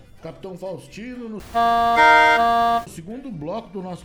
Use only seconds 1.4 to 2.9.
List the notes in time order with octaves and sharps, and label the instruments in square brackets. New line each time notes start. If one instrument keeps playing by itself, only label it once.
[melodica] A#3
D#4 A#4 F5
A#3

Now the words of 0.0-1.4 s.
Capitão Faustino no